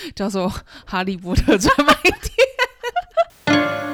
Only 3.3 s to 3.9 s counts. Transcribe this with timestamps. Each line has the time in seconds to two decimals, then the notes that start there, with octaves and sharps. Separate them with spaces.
3.47 D4
3.50 F4
3.53 C#5